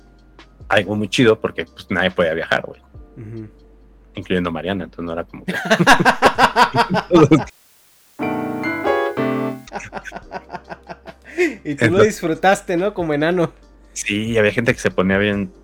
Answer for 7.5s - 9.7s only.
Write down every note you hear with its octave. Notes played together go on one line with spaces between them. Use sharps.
G2 B2 D#3 A3 F#5 D7
G1 E4 F#6 C7
F4 G4 G#4 B4 C#5
C3 A3 D4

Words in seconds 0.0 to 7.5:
algo muy chido porque pues nadie podía viajar, güey, Ujú. incluyendo Mariana, entonces no era como que...